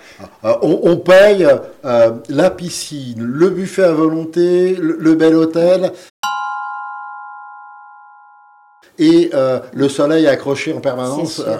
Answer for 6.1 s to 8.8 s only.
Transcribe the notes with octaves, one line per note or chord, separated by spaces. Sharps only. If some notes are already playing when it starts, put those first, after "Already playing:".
G#5 B5 C6 F6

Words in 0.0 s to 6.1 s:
Euh, on, paye euh, la piscine, le buffet à volonté, le, bel hôtel